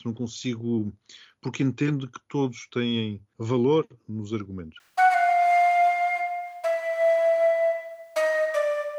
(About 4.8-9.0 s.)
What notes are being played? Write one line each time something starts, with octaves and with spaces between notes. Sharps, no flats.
F#5
F#5
F5
E5
D#5
D5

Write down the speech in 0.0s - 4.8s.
Não consigo, porque entendo que todos têm valor nos argumentos.